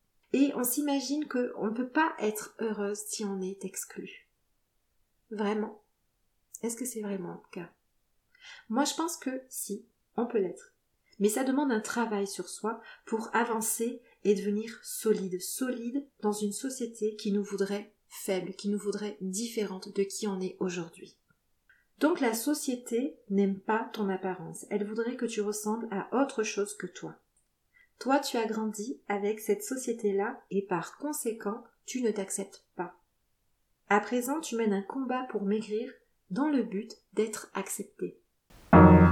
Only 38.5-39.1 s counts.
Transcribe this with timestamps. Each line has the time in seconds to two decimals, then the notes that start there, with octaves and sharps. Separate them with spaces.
38.73 F2 D#3 F#3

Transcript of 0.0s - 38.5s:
et on s'imagine qu'on ne peut pas être heureuse si on est exclu. Vraiment? Est-ce que c'est vraiment le cas? Moi je pense que si, on peut l'être. Mais ça demande un travail sur soi pour avancer et devenir solide, solide dans une société qui nous voudrait faible, qui nous voudrait différente de qui on est aujourd'hui. Donc la société n'aime pas ton apparence, elle voudrait que tu ressembles à autre chose que toi. Toi, tu as grandi avec cette société-là et par conséquent, tu ne t'acceptes pas. À présent, tu mènes un combat pour maigrir dans le but d'être accepté.